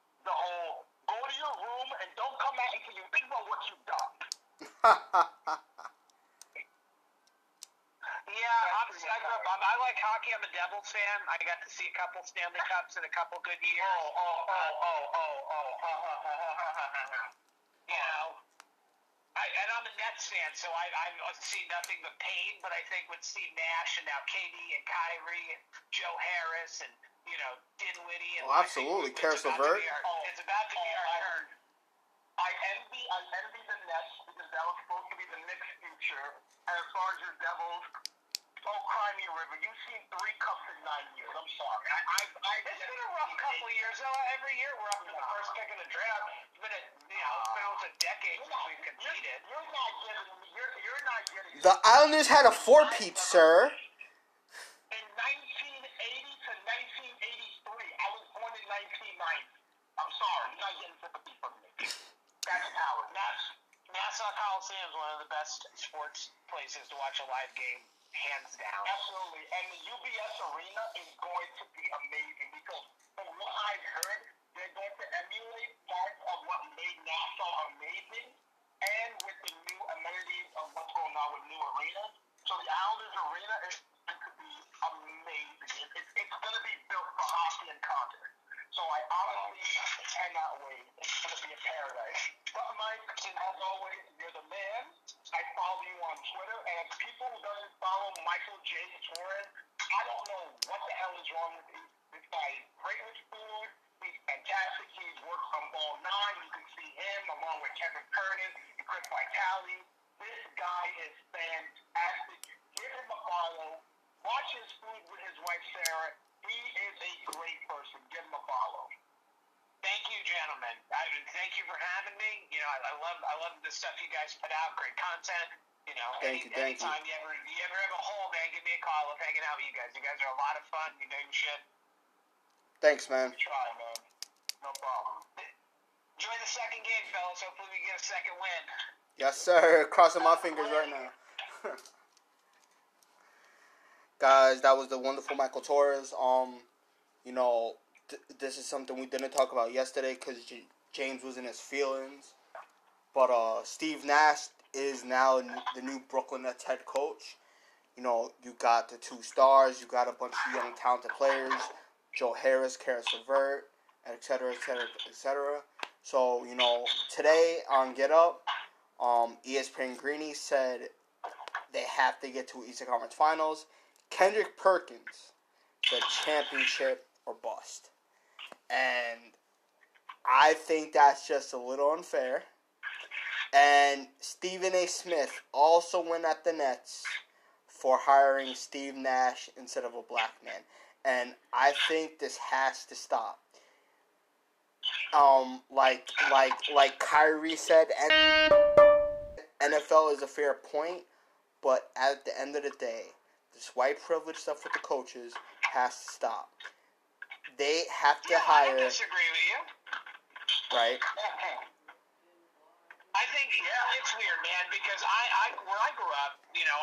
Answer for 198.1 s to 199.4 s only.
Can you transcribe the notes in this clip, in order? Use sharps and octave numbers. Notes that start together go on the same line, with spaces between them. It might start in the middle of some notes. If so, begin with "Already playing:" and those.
Already playing: D#4
D5
D5